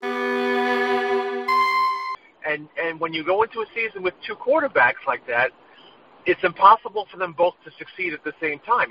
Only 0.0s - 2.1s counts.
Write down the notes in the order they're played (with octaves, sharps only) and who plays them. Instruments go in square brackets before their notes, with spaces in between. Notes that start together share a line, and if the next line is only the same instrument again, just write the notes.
[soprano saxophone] B3 [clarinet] G4
[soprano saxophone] C6